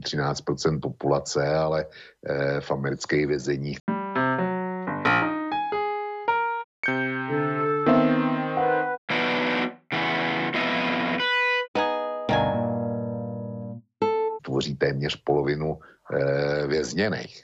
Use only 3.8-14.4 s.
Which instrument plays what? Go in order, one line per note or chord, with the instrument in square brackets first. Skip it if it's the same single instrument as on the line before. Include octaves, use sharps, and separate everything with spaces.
[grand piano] G3
C3
F#3
G1
A#1
D#4
G#5
G#4
A#4
[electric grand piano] C3 G6 C#7
[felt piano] D3 [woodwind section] A4
[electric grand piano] D#3 C4 [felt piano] B3 E5
[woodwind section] B4 [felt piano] F#5
[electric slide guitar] E3 F#3 B3 D4 D#4
C#3 E3 B3
F2 B3 E4 D#5
B4
[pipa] B3 D#4 G#4 [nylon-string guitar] D#5
[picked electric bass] D2 B2 [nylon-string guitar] G2 A#3 [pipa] D#3 F#3 G#5
[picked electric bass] A#2
[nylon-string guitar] A4